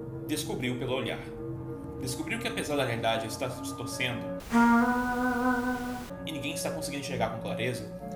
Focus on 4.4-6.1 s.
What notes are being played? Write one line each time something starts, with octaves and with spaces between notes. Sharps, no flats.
A#3
B3